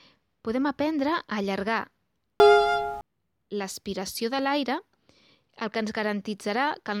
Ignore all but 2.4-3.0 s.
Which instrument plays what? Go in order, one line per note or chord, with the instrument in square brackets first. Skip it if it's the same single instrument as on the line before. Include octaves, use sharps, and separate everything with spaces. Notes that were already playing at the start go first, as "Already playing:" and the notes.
Already playing: [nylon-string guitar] G#4 [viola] F5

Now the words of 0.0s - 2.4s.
Podem aprendre a allargar